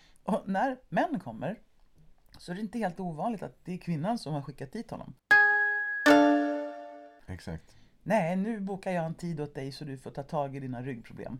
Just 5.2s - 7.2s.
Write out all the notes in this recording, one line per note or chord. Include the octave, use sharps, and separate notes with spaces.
G#4 G#6
D4 A4 F5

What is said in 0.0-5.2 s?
Och när män kommer så är det inte helt ovanligt att det är kvinnan som har skickat dit honom.